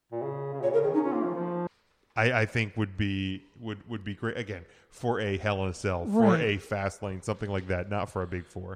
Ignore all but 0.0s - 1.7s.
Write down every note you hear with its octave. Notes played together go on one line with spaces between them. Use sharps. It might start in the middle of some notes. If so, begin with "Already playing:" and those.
A#2
C#3
C#3
A#2 C#5
C#3 A#4
D#3 G#4
C#4 D#4
C#4 F4
A#3
F3
F3